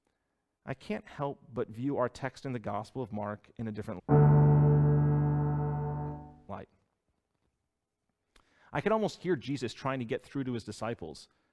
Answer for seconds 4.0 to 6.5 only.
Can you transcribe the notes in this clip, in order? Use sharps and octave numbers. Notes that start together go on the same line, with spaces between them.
G1 D2 D3